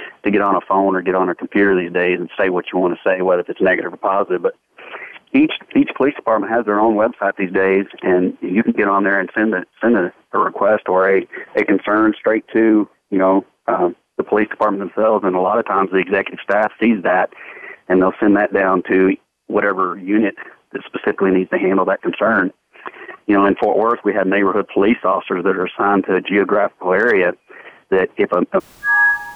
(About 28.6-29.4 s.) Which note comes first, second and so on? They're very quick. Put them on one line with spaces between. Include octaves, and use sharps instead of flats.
D6 G#6 A#5 G#5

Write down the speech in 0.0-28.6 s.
to get on a phone or get on a computer these days and say what you want to say whether it's negative or positive but each each police department has their own website these days and you can get on there and send a send a, a request or a a concern straight to you know um, the police department themselves and a lot of times the executive staff sees that and they'll send that down to whatever unit that specifically needs to handle that concern. You know, in Fort Worth, we have neighborhood police officers that are assigned to a geographical area that if a,